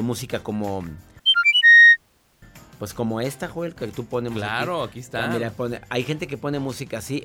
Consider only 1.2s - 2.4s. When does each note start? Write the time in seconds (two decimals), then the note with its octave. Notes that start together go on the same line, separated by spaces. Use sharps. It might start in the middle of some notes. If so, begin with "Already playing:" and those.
1.26 G7
1.35 F6
1.45 D7
1.54 F#7
1.63 A#6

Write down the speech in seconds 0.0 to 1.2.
música como,